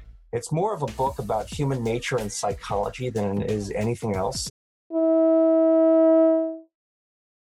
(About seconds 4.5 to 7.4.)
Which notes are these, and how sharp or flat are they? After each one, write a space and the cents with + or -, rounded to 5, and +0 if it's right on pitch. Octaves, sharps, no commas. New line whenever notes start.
E4 -30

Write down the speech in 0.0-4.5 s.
It's more of a book about human nature and psychology than it is anything else,